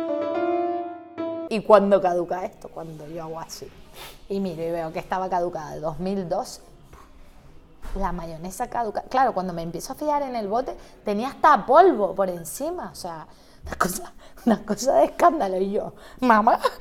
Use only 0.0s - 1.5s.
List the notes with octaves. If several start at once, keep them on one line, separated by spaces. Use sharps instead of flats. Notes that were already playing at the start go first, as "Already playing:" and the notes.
Already playing: E4
D4
E4
F4
E4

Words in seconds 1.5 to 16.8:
¿Y cuándo caduca esto? Cuando yo hago así. Y miro y veo que estaba caducada de 2012. La mayonesa caduca. Claro, cuando me empiezo a fijar en el bote, tenía hasta polvo por encima. O sea, una cosa, una cosa de escándalo. Y yo, mamá,